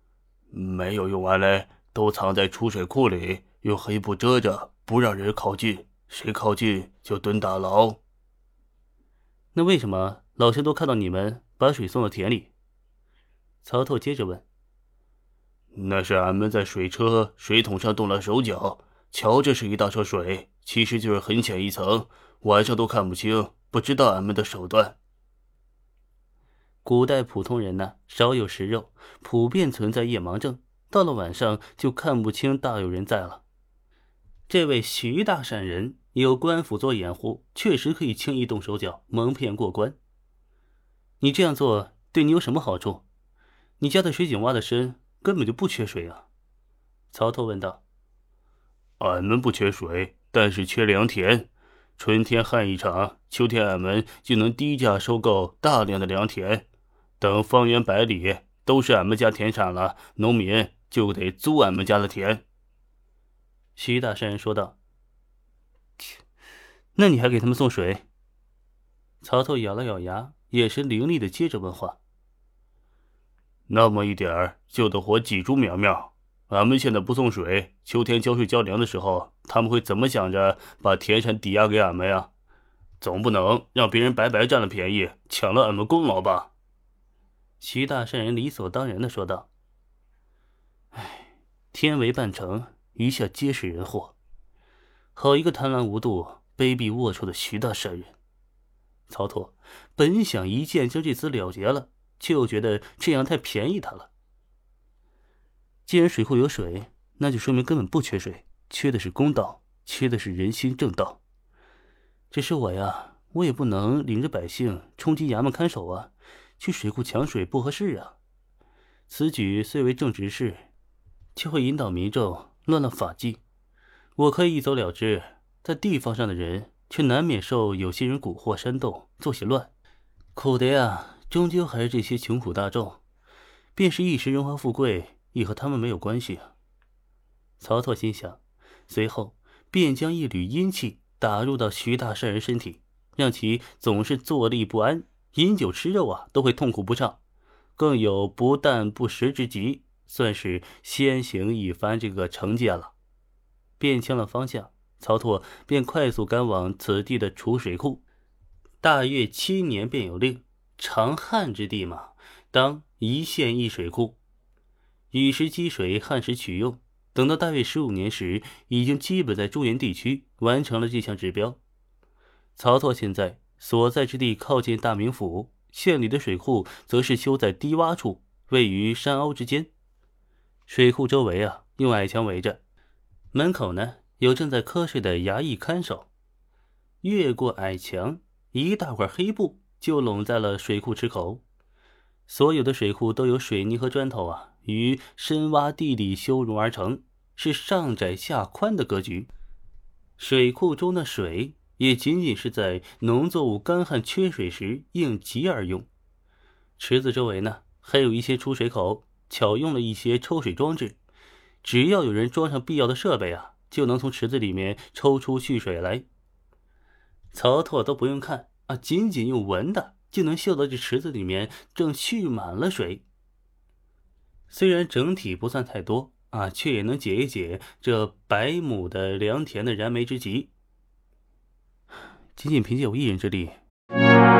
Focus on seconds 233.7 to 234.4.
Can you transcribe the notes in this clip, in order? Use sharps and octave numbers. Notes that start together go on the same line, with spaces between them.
A#2 F#3 A#3 C#4 C#5